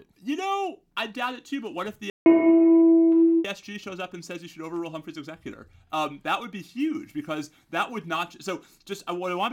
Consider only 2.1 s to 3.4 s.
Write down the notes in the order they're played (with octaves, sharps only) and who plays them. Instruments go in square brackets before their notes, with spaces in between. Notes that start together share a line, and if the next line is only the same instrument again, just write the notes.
[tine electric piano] E4